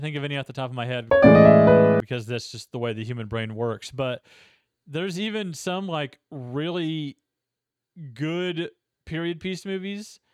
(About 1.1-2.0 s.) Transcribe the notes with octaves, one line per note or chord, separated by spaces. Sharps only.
C#5
A2 E3 G#3 D5
D#5
E5
B4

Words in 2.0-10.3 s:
because that's just the way the human brain works, but there's even some like really good period piece movies